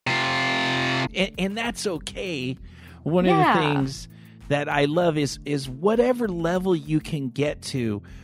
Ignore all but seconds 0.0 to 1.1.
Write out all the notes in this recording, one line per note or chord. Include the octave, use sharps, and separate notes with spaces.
C3 F4